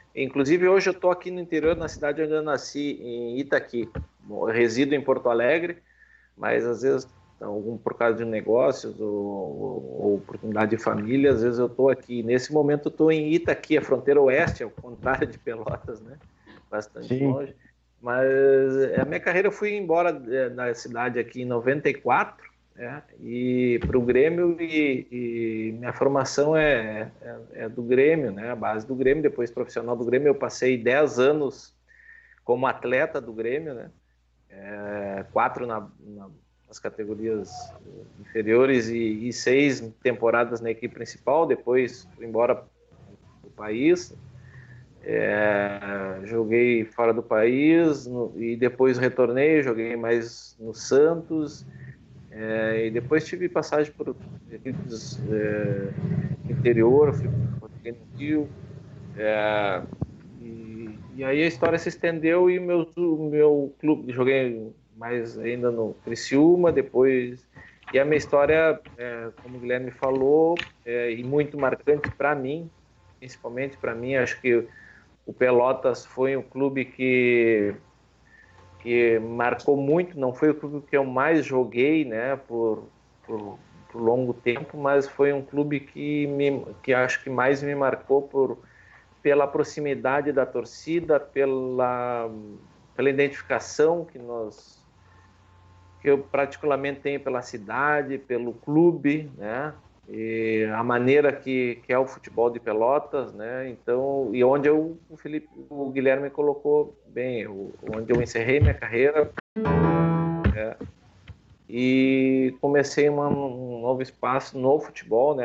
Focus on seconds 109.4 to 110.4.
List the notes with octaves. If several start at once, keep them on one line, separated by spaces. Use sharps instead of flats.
A3
E2
D3
E3